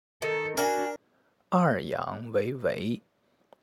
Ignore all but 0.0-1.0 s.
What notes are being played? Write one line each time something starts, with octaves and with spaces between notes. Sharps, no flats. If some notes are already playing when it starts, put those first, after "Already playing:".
D#3 A4
D4 F#4 A#4 G#5